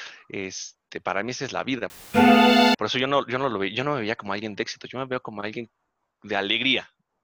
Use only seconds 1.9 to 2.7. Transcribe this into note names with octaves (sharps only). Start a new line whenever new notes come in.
A3 B3 G#4 B4 F5 F#5 A5